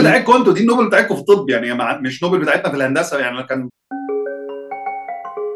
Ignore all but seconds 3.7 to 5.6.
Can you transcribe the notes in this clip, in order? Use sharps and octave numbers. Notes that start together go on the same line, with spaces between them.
C#4
G#4
C#5
B5
G5
G5
F5
C6
G#4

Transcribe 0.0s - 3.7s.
بتاعتكم أنتوا دي النوبل بتاعتكم في الطب يعني مش نوبل بتاعتنا في الهندسة يعني كان